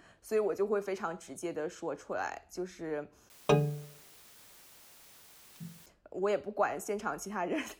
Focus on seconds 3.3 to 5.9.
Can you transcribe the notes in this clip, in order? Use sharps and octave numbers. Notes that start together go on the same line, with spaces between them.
D3 G#4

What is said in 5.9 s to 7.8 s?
我也不管现场其他人